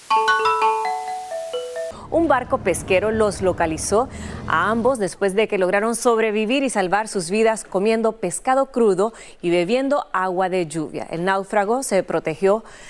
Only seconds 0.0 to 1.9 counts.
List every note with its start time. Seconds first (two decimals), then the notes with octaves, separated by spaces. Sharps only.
0.10 A5 C#6
0.16 A4
0.28 C#6 F#6
0.39 A4
0.45 B5 E6
0.62 A4 A5 C#6
0.85 F#5
1.08 F#5
1.31 E5
1.53 B4
1.76 E5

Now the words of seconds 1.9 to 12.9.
Un barco pesquero los localizó a ambos después de que lograron sobrevivir y salvar sus vidas comiendo pescado crudo y bebiendo agua de lluvia. El náufrago se protegió